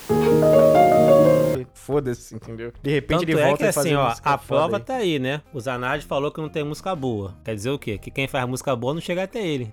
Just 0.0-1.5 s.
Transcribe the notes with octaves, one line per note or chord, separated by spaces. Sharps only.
D#2 G#4
A#4
D#3
D#5
A#3 C#5
D#5
F#3 F5
D#5
D#2
C#5
D#3
C5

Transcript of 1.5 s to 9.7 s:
ele foda-se, entendeu? De repente Tanto ele é volta que e faz assim, ó, a prova aí. tá aí, né? O Zanardi falou que não tem música boa. Quer dizer o quê? Que quem faz música boa não chega até ele.